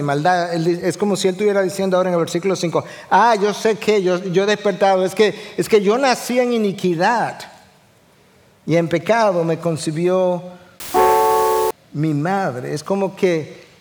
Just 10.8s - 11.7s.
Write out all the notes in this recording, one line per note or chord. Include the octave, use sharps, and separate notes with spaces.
F#4 A4 C5 C#5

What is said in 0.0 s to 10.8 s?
maldad, es como si él estuviera diciendo ahora en el versículo 5, ah, yo sé que yo, yo he despertado, es que, es que yo nací en iniquidad y en pecado me concibió